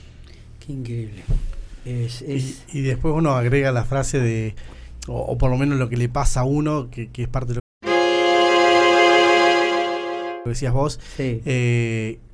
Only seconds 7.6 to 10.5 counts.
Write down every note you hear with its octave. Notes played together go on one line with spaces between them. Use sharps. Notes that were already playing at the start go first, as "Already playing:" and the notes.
F4 G4 G#4 C5 C#5 F5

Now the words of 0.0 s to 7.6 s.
Qué increíble. Y, después uno agrega la frase de, o, por lo menos lo que le pasa a uno, que, es parte de lo